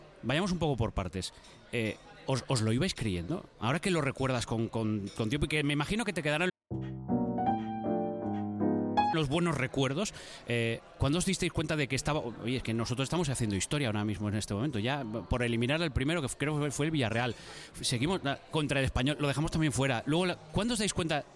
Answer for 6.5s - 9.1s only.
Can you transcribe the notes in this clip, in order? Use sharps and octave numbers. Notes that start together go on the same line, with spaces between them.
C2
B2 F#3 A#3 D4
F#5
A2 G5
F3 A3 D4
G#2
F3 G#3 B3 D#4
G#5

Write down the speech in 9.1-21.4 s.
los buenos recuerdos, eh, ¿cuándo os disteis cuenta de que estaba... Oye, es que nosotros estamos haciendo historia ahora mismo en este momento, ya por eliminar al primero, que creo que fue el Villarreal. Seguimos contra el Español, lo dejamos también fuera. Luego, ¿cuándo os dais cuenta?